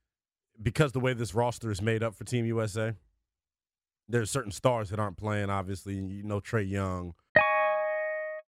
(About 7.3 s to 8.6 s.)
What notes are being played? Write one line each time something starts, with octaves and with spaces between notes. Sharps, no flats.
D#5 G#5 C#6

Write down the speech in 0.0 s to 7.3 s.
because the way this roster is made up for Team USA there's certain stars that aren't playing. Obviously, you know Trae Young.